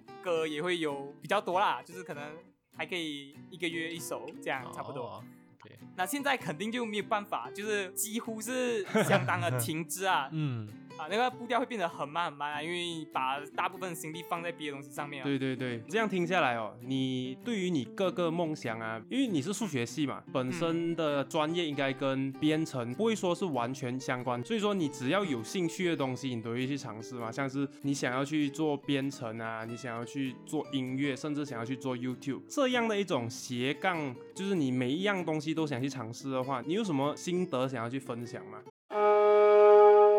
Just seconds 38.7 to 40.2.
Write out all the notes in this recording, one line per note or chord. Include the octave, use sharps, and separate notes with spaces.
G#3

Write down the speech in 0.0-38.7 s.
歌也会有比较多啦，就是可能还可以一个月一首这样差不多。对那现在肯定就没有办法，就是几乎是相当的停滞啊。嗯啊，那个步调会变得很慢很慢啊，因为把大部分心力放在别的东西上面啊。对对对，这样听下来哦，你对于你各个梦想啊，因为你是数学系嘛，本身的专业应该跟编程不会说是完全相关，所以说你只要有兴趣的东西，你都会去尝试嘛。像是你想要去做编程啊，你想要去做音乐，甚至想要去做 YouTube 这样的一种斜杠，就是你每一样东西都想去尝试的话，你有什么心得想要去分享吗？